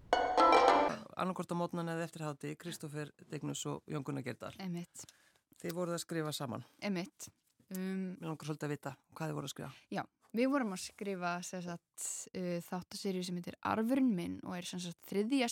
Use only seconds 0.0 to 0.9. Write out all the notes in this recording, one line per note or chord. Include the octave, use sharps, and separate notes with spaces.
F#5
F3 E4
F3 B4 G5
G3 D4